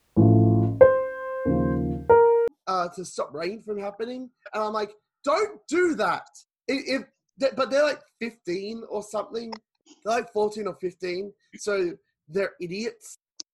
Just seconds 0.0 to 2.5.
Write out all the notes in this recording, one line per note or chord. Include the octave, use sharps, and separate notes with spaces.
A1 A2 F3
C5
D#2 C#3 F3
A#4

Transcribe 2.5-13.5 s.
uh, to stop rain from happening. And I'm like, don't do that. If, if but they're like 15 or something. They're like 14 or 15, so they're idiots,